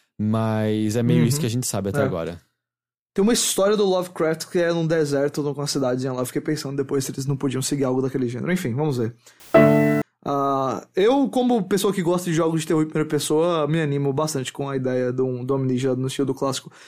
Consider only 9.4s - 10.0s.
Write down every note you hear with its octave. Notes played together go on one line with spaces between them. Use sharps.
D3 A3 E5